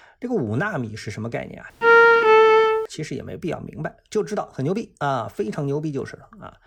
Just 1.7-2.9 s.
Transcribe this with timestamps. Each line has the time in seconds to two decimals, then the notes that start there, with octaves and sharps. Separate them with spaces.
1.84 A#4
2.26 A4